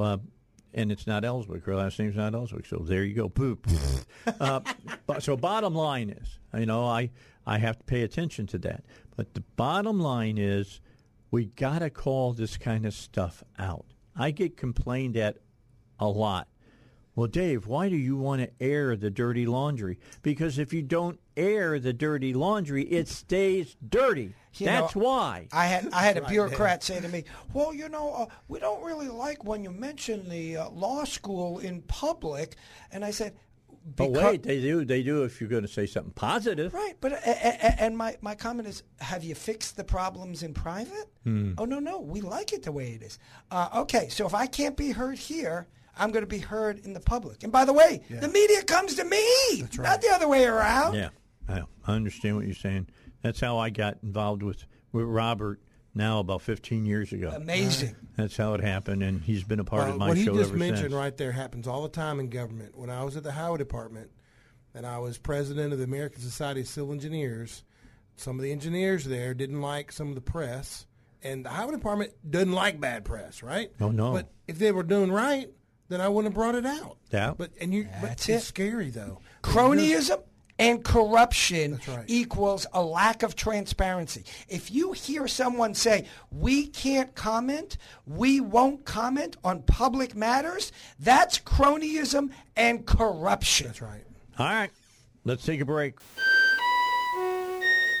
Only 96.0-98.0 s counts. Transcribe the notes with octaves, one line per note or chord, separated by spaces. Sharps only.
G6
B5
F#4
A#6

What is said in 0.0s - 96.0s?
Uh, and it's not Elswick. Her last name's not Elswick. So there you go. Poop. uh, but, so bottom line is, you know, I I have to pay attention to that. But the bottom line is, we got to call this kind of stuff out. I get complained at a lot. Well, Dave, why do you want to air the dirty laundry? Because if you don't air the dirty laundry, it stays dirty. You That's know, why. I had I had a bureaucrat say to me, "Well, you know, uh, we don't really like when you mention the uh, law school in public." And I said, But wait, they do. They do if you're going to say something positive. Right, but a- a- a- and my, my comment is: Have you fixed the problems in private? Hmm. Oh no, no, we like it the way it is. Uh, okay, so if I can't be heard here, I'm going to be heard in the public. And by the way, the media comes to me, not the other way around. Yeah, I I understand what you're saying. That's how I got involved with, with Robert now about 15 years ago. Amazing. That's how it happened, and he's been a part Well, of uh, my what he just mentioned since. right there happens all the time in government. When I was at the highway department and I was president of the American Society of Civil Engineers, some of the engineers there didn't like some of the press, and the highway department doesn't like bad press, right? Oh, no. But if they were doing right, then I wouldn't have brought it out. Yeah. But and you, but That's it's it. scary though. Cronyism and corruption right. equals a lack of transparency. If you hear someone say, we can't comment, we won't comment on public matters, that's cronyism and corruption. That's right. All right. Let's take a break.